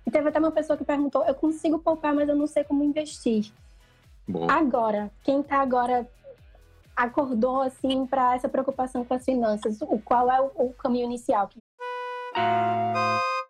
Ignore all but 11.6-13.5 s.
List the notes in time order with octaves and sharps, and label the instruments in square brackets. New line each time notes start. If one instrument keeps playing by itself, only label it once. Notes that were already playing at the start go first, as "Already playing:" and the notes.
[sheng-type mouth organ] B4
[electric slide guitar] A2 F#4 A#5 [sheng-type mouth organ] F4 [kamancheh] F5
[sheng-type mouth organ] C5 D#6